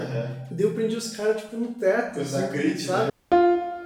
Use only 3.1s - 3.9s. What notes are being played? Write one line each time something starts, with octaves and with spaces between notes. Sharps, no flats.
F4